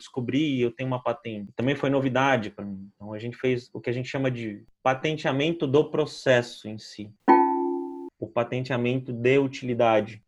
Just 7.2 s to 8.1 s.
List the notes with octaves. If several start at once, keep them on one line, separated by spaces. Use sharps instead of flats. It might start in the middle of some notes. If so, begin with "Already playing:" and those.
C#4 D#4 F4 G5 A5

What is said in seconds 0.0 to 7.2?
descobri, eu tenho uma patente. Também foi novidade para mim. Então a gente fez o que a gente chama de patenteamento do processo em si,